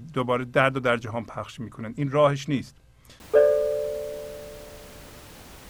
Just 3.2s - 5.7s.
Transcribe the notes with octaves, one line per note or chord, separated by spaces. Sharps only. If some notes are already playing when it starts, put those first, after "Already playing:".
A4 C5 D5